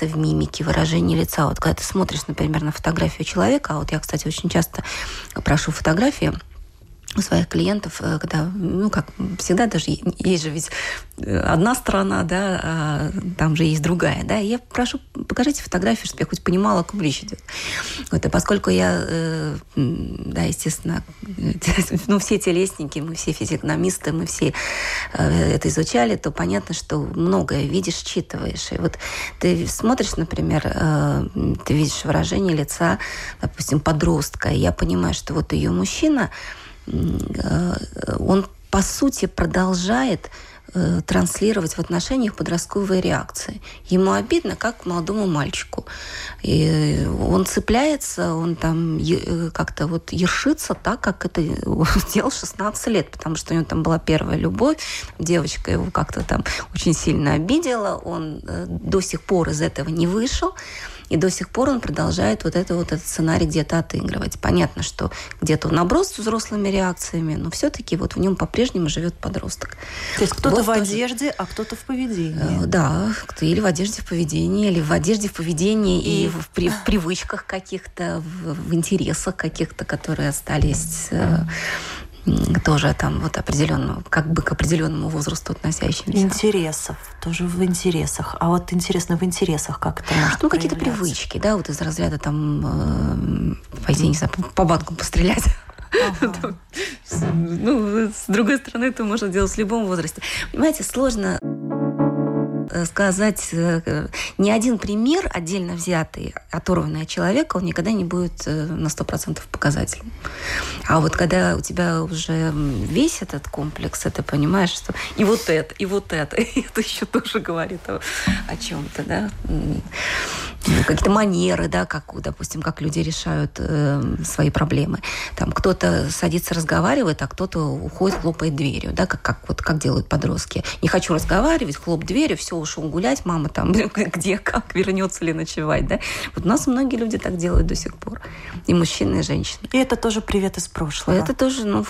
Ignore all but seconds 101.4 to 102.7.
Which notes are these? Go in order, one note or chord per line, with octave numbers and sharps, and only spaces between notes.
D3 A3 C#4 E4
D3 A3 C#4 E4
D3 A3 C#4 E4
D3 A3 C#4 E4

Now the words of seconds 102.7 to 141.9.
э, сказать э, ни один пример, отдельно взятый, оторванный от человека, он никогда не будет э, на 100% показателем. А вот когда у тебя уже весь этот комплекс, ты понимаешь, что и вот это, и вот это, и это еще тоже говорит о, о чем-то, да. Какие-то манеры, да, как, допустим, как люди решают э, свои проблемы. Там кто-то садится разговаривает, а кто-то уходит, хлопает дверью, да, как, как, вот, как делают подростки. Не хочу разговаривать, хлоп дверью, все, ушел гулять, мама там где, как, вернется ли ночевать, да. Вот у нас многие люди так делают до сих пор. И мужчины, и женщины. И это тоже привет из прошлого. Это тоже, ну,